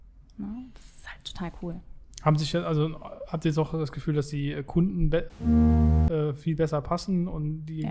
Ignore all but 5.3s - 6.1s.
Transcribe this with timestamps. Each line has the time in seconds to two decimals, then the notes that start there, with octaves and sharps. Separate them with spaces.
5.41 D#2 A#3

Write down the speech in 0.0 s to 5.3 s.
Ne? Das ist halt total cool. Haben sich, ja- also habt ihr jetzt auch das Gefühl, dass die äh, Kunden be